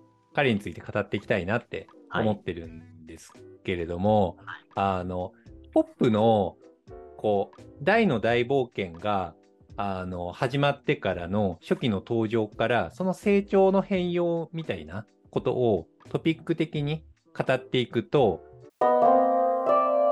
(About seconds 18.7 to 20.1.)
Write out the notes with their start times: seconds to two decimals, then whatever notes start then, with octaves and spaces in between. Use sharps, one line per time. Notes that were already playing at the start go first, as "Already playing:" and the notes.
18.81 B3 D#5
19.02 A#3 C4
19.66 D5 E5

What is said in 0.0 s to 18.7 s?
彼について語っていきたいなって思ってるんですけれども、あの、ポップの、こう、大の大冒険があの始まってからの初期の登場からその成長の変容みたいなことをトピック的に語っていくと